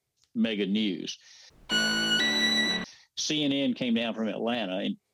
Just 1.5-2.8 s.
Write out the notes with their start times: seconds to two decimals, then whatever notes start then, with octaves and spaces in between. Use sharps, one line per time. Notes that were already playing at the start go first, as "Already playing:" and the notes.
1.71 A2 E3 A3 E4 F#6
2.19 A2 A3 D4 F#4 B6
2.68 A2 F#3 A3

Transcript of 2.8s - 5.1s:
CNN came down from Atlanta, and